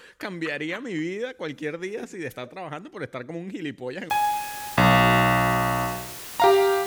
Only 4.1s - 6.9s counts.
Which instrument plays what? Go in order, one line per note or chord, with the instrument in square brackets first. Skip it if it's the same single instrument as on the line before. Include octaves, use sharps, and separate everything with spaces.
[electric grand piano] G#5
B1
G4 F5 A#5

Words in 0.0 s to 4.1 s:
cambiaría mi vida cualquier día si de estar trabajando por estar como un gilipollas en